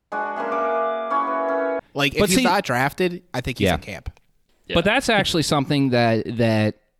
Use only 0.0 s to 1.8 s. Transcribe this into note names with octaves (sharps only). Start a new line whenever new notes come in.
G#3 D4 F#4
A#3 C#4 G#4 E5
F#5 D6
C#4 E4 F#4 C#5
B4
C#4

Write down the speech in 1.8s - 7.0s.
Like if But he's see- not drafted, I think he's Yeah. in camp. But that's actually something that that